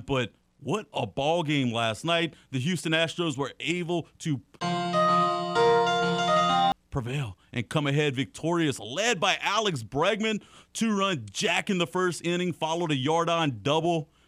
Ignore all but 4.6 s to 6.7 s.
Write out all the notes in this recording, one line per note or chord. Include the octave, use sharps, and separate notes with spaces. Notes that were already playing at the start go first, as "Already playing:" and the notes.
F3 C5
D#5
F3
F4 A#4
F5
F3
F5
D#5
F5
C4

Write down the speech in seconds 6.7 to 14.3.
prevail and come ahead victorious, led by Alex Bregman. Two run jack in the first inning, followed a yard on double.